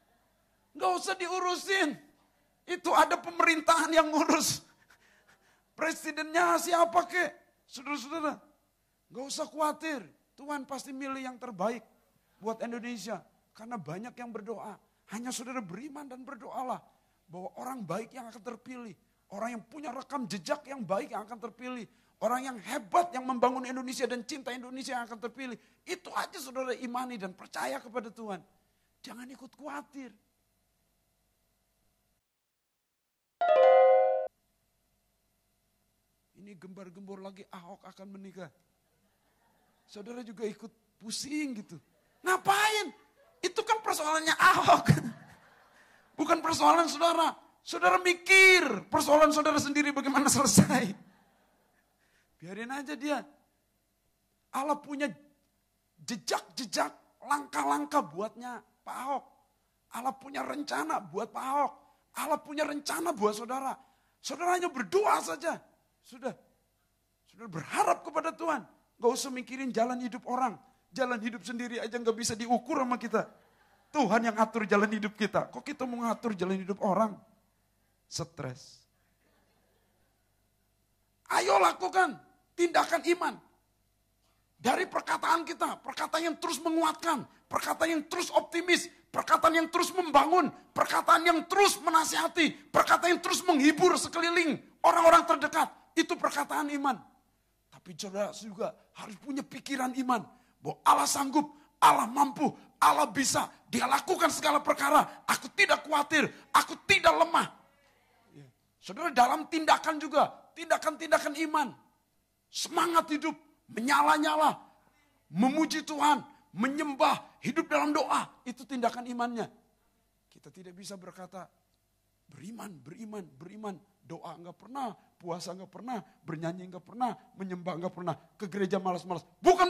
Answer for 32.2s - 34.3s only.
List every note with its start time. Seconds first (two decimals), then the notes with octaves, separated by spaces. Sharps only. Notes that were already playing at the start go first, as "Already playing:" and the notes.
33.41 F5
33.49 D#5
33.56 C5
33.63 F#5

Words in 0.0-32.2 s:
Gak usah diurusin. Itu ada pemerintahan yang ngurus. Presidennya siapa ke? Saudara-saudara, gak usah khawatir. Tuhan pasti milih yang terbaik buat Indonesia. Karena banyak yang berdoa. Hanya saudara beriman dan berdoalah. Bahwa orang baik yang akan terpilih. Orang yang punya rekam jejak yang baik yang akan terpilih. Orang yang hebat yang membangun Indonesia dan cinta Indonesia yang akan terpilih. Itu aja saudara imani dan percaya kepada Tuhan. Jangan ikut khawatir.